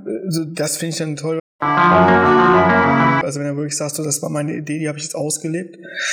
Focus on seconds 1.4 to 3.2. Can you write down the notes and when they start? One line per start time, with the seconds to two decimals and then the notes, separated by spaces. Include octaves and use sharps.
1.62 D3 E4
1.77 F3
1.92 F#2 F#4
2.08 A#3
2.23 D3 F#4
2.39 F3
2.53 F#2 E4
2.69 A#3
2.84 C#3
3.00 E3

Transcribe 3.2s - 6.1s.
Also wenn er wirklich sagst, so, das war meine Idee, die habe ich jetzt ausgelebt.